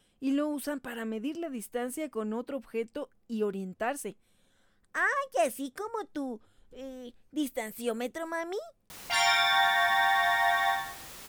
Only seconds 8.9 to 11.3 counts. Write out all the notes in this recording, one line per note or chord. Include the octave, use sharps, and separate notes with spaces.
F5 G5 A#5 C#6 A6 A#6